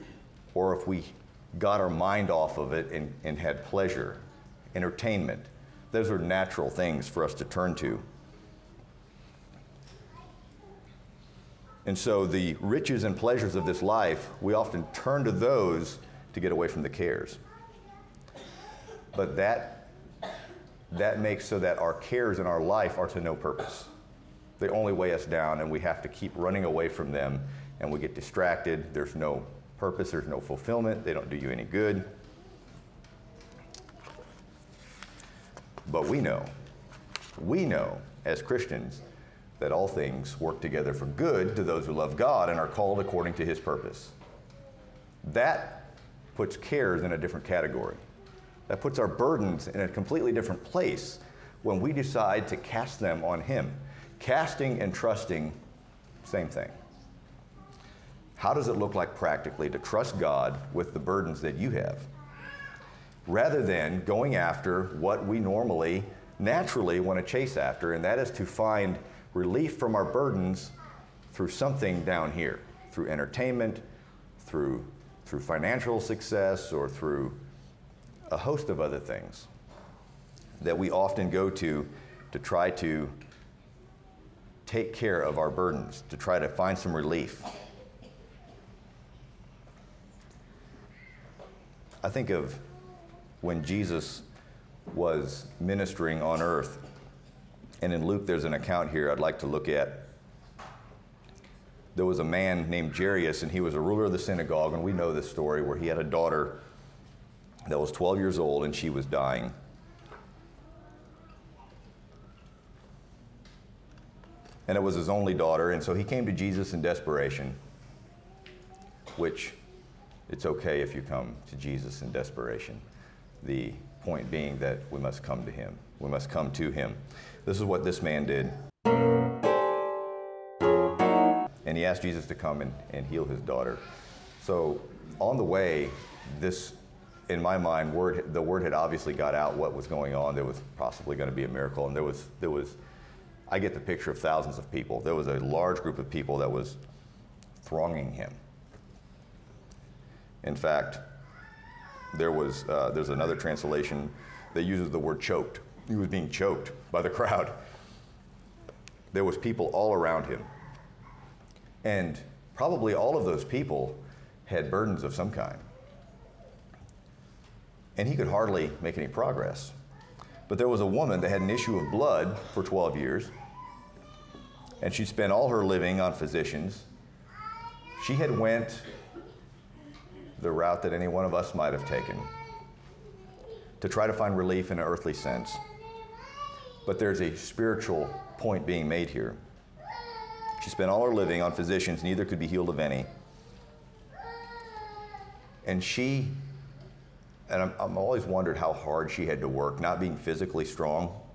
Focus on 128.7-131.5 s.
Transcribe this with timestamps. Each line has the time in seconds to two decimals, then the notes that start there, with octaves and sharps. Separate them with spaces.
128.85 F#2 B2 A#3
129.43 G4 A4 C5 D5 G#5
130.61 F2 F4 G#4 C#5
130.99 F#3 A#3 D#4 E4 F#4 D5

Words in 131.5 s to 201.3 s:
And he asked Jesus to come and, and heal his daughter. So on the way, this, in my mind, word, the word had obviously got out what was going on. There was possibly going to be a miracle. And there was, there was, I get the picture of thousands of people. There was a large group of people that was thronging him. In fact, there was, uh, there's another translation that uses the word choked. He was being choked by the crowd there was people all around him. And probably all of those people had burdens of some kind. And he could hardly make any progress. But there was a woman that had an issue of blood for 12 years, and she spent all her living on physicians. She had went the route that any one of us might have taken to try to find relief in an earthly sense. But there's a spiritual point being made here. She spent all her living on physicians, neither could be healed of any. And she, and I'm, I'm always wondered how hard she had to work, not being physically strong,